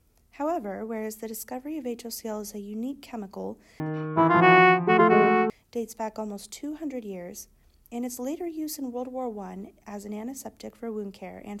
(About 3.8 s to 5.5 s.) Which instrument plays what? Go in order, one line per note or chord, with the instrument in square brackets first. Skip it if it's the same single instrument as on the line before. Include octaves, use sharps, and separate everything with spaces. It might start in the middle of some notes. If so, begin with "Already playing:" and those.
Already playing: [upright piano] D#3
[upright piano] E3 [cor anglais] E4
[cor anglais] F4
[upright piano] F3
[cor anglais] F#4
[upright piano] A3 [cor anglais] F#4
[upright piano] A3 [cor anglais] F4
[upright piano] G#3 [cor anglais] F#4
[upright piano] A3